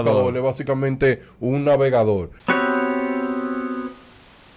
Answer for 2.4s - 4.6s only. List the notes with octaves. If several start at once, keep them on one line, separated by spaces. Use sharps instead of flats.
B3 C4 F#4 G4 C#5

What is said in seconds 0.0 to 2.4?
buscador, es básicamente un navegador.